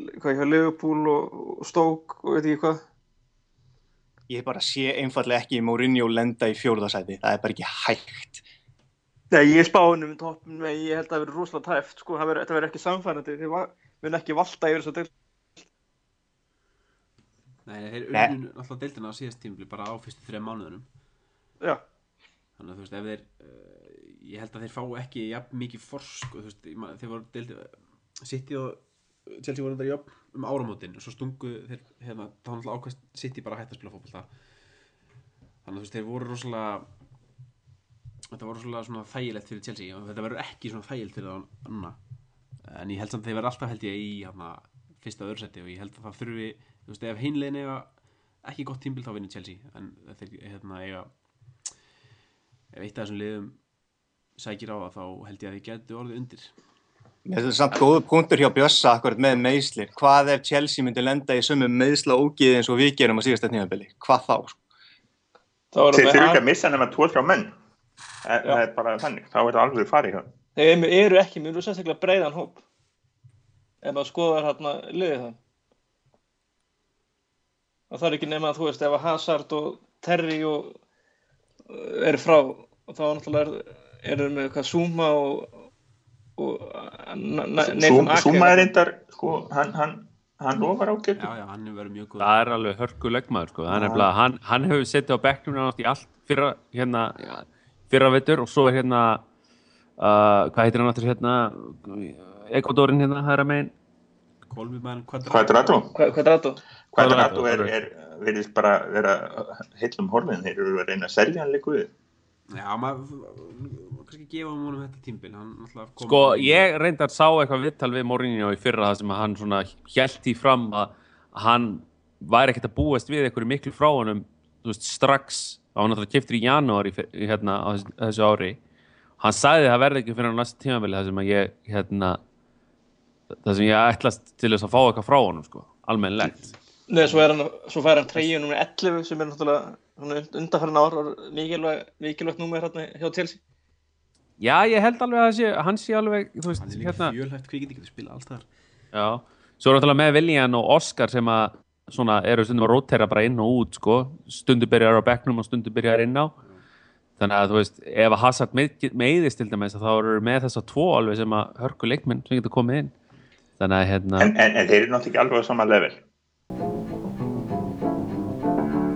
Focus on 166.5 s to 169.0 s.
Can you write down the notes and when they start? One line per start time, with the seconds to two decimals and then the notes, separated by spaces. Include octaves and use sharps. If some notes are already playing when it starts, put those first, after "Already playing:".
Already playing: B1
166.59 A2 F3 G#3
166.74 A1
166.89 A2 E3 A3
167.04 C2
167.20 B2 G#3
167.35 A1
167.50 G2 D3 F3 G#3
167.66 C#3
167.82 F3 A3 C#4 E4
167.96 G#1
168.11 G2 D#3
168.27 C3
168.43 F3 A3 D4
168.58 D2
168.73 D3 F#3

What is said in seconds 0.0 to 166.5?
hvað hjá Liverpool og, og Stoke og veit ekki hvað ég bara sé einfallega ekki Mourinho lenda í fjórðasæti. Það er bara ekki hægt. Nei, ég spá hann um toppin með, ég held að það verið rosalega tæft, sko, það verður- þetta verður ekki samfærandi, þeir va- mun ekki valda yfir þess að Nei, þeir Nei. unnu alltaf deildina á síðast tímabli bara á fyrstu þreja mánuðunum Já, þannig að þú veist, ef þeir uh, ég held að þeir fá ekki jafn mikið forsk og þú veist, man- þeir voru deildi City og Chelsea voru þetta jöfn um áramótin og svo stungu þeir hérna, þá hann alltaf ákvæmst City bara að hætta að spila fótbolta. Þannig að þú veist, þeir voru rosalega þetta voru rosalega svona þægilegt fyrir Chelsea og þetta verður ekki svona þægilegt fyrir það anna en ég held samt að þeir verður alltaf held ég í hérna, fyrsta öðru seti og ég held að það þurfi þú veist, ef hinlegin eiga ekki gott tímbil þá vinnur Chelsea en þeir hérna, eiga ef eitt af þessum liðum sækir á það þá held ég að þið getur orðið undir Mér finnst þetta samt góðu punktur hjá Bjössa akkurat með meðslir. Hvað ef Chelsea myndi lenda í sömu meðsla ógið eins og við gerum á síðasta tímabili? Hvað þá? sko? þá erum þeir við þurfa ekki að missa nema tvo þrjá menn það það er bara þannig, þá er það alveg farið hjá þeim. Þeir eru ekki, mjög sérstaklega breiðan hóp. Ef maður skoðar hérna liðið það og það er ekki nema að þú veist ef að Hazard og Terry og uh, eru frá og þá náttúrulega er- eru þeir með hvað Zuma og, og Nathan Súma er reyndar sko, hann, hann, hann lofar hann er góð Það er alveg hörkuleg maður sko. Er nefnilega, hann, hann hefur setið á bekknum nátt í allt fyrra, hérna, ja, fyrra vetur og svo er hérna uh, hvað heitir hann áttur hérna? Ekvadorin hérna, það að megin. Kolmimann kvadrat Quadrato Hvað er þetta? Quadrato er, Quadrato, er verðist bara vera heillum horfin, þeir eru að reyna að selja hann líka við. Já, maður kannski gefa þetta hann náttúrulega kom Sko, ég reyndar sá eitthvað vittal við Mourinho í fyrra það sem hann svona hjælt í fram að hann væri ekkert að búast við einhverju miklu frá honum þú veist, strax, þá hann náttúrulega keftur í janúar í, fyr- í hérna á þessu, þessu ári hann sagði það verði ekki fyrir á næsta tímabili það sem að ég hérna, það sem ég ætlast til þess að fá eitthvað frá honum sko, almennilegt. Nei, svo, er hann, svo fær hann treyju nummer 11 sem er náttúrulega undanfærin ár og mikilvægt, mikilvægt númer hérna hjá Chelsea. já, ég held alveg að það sé, hann sé alveg þú veist, hann er líka hérna fjölhæft kvikindi getur spila alls þar? Já, svo er náttúrulega með Viljan og Oscar sem að svona eru stundum að rótera bara inn og út sko, stundu byrjar á bekknum og stundu byrjar inn á þannig að þú veist, ef að Hazard meiðist til dæmis þá eru með þessa tvo alveg sem að hörku leikmenn sem getur komið inn þannig að hérna En, en, en þeir eru náttúrulega ekki alveg á sama level.